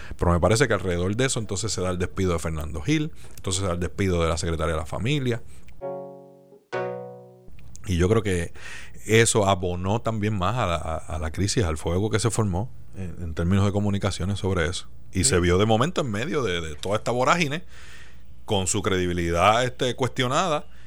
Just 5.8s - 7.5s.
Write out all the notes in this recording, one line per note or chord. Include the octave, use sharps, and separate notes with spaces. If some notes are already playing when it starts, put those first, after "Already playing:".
Already playing: C#3 F#3 C#4
B2 F#3 B3 F#4 B4